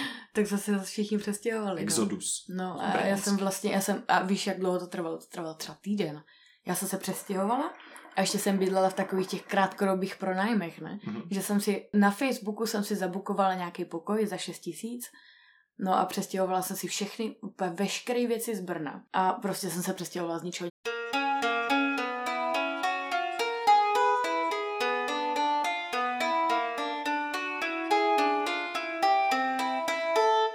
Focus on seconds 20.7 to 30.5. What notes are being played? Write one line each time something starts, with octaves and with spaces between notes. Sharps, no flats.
A#3
C#4
A#3
C#4
B3
E4
C#4
F#4
F4
A#4
G#4
B4
E4
G#4
B3
D4
D4
F4
B3
E4
A#3
D4
D4
F#4
E4
G#4
D4
F4
E4
G4
C4
E4
E4
A4